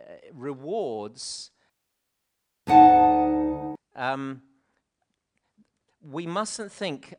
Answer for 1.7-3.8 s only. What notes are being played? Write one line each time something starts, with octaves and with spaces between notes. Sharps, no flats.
D2 D#4 F#5 A5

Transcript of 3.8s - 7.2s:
um, we mustn't think.